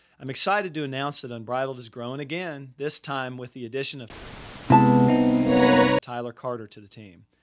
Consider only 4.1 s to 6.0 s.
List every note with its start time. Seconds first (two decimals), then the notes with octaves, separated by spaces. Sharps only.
4.70 C3 G#3 B3 E4 A5
5.07 C2 C4 D#4
5.43 F#2 A#3 B3 B4 C#5 A#5